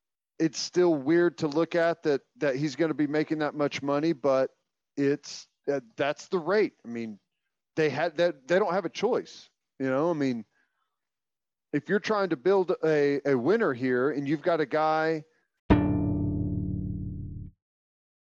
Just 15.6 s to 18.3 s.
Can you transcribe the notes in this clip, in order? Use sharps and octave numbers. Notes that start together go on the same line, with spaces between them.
D1 F#2 A#2 D4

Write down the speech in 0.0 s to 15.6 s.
it's still weird to look at that that he's going to be making that much money, but it's that's the rate. I mean, they had that they don't have a choice. You know, I mean, if you're trying to build a, a winner here and you've got a guy